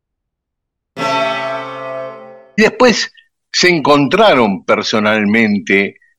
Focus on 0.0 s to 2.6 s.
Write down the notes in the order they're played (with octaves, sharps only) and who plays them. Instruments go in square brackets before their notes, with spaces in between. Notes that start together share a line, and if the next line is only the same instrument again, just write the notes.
[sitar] C3 A3 C#4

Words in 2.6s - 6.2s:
después se encontraron personalmente